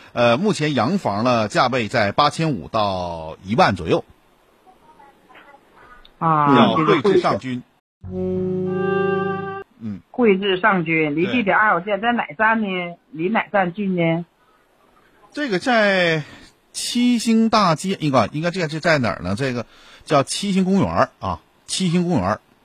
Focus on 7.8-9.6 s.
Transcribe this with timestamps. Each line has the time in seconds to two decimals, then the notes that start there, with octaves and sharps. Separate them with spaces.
8.04 F#1 F#3
8.35 G#2 D#3
8.72 G4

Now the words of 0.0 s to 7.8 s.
呃，目前洋房呢价位在八千五到一万左右。啊，叫这个汇智上君，